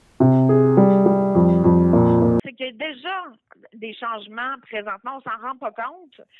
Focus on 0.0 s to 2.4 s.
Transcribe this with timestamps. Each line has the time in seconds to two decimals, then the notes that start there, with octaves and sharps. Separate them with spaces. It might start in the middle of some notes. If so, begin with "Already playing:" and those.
0.20 C3
0.49 G#4
0.77 G3
1.06 G3
1.35 F2
1.64 F2
1.93 A#2
2.22 A#2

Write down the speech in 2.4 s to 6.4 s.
c'est qu'il y a déjà des changements présentement, on s'en rend pas compte,